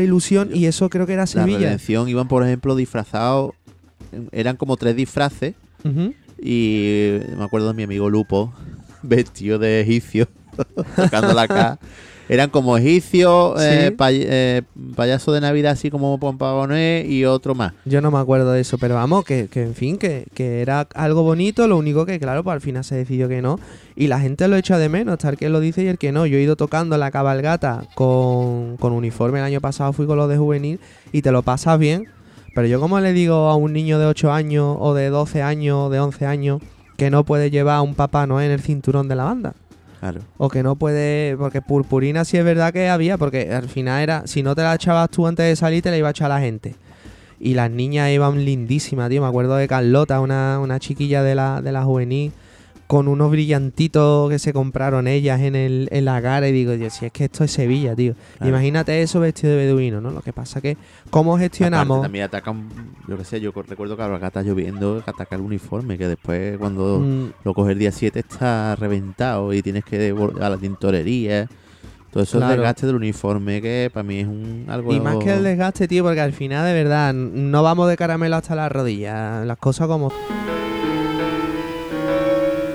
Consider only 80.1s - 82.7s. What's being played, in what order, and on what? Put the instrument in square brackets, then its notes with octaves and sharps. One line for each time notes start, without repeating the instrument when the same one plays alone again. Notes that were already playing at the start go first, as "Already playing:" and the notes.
Already playing: [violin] G#4
[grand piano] G#3
[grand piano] E3 [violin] A4
[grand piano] D#3
E3
[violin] B4
[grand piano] D#3 [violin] C#5
[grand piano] E3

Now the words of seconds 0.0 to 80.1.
ilusión y eso creo que era La Sevilla. redención iban, por ejemplo, disfrazados. Eran como tres disfraces. Y me acuerdo de mi amigo Lupo, vestido de egipcio, tocando la cara. Eran como egipcios, eh, Sí. pay- eh, payaso de Navidad, así como Pompagoné y otro más. Yo no me acuerdo de eso, pero vamos, que, que en fin, que, que era algo bonito, lo único que, claro, pues al final se decidió que no. Y la gente lo echa de menos, el que lo dice y el que no. Yo he ido tocando la cabalgata con, con uniforme, el año pasado fui con los de juvenil y te lo pasas bien. Pero yo como le digo a un niño de 8 años o de 12 años o de 11 años que no puede llevar a un papá no en el cinturón de la banda. Claro. O que no puede, porque purpurina sí es verdad que había, porque al final era, si no te la echabas tú antes de salir, te la iba a echar la gente. Y las niñas iban lindísimas, tío. Me acuerdo de Carlota, una, una chiquilla de la, de la juvenil, con unos brillantitos que se compraron ellas en, el, en la cara. Y digo, si es que esto es Sevilla, tío. Claro. Imagínate eso vestido de beduino, ¿no? Lo que pasa que, ¿cómo Aparte, gestionamos? también atacan, yo qué sé, yo recuerdo que acá está lloviendo, que ataca el uniforme, que después cuando Mm, lo coges el día 7 está reventado y tienes que a la tintorería. Todo eso es Claro. desgaste del uniforme que para mí es un algo Y más que el desgaste, tío, porque al final, de verdad, no vamos de caramelo hasta las rodillas, las cosas como